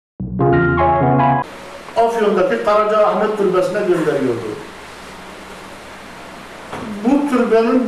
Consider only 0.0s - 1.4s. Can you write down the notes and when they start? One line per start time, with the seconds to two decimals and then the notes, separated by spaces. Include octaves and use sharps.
0.20 B1
0.39 C#3 F4 G#4
0.52 E2 F6 A#6
0.77 C#5 E5 G#5 C6 C#6
1.01 C#3 B3
1.19 F5 G#5 B5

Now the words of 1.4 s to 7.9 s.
Afyon'daki Karacaahmet Türbesi'ne gönderiyordu. Bu türbenin